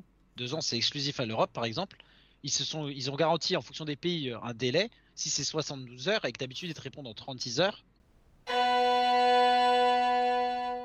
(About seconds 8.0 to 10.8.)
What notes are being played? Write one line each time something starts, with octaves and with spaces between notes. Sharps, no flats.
B3 B4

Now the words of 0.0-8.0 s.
hein. Deux ans, c'est exclusif à l'Europe, par exemple. Ils, se sont, ils ont garanti en fonction des pays un délai. Si c'est 72 heures et que d'habitude ils te répondent en 36 heures,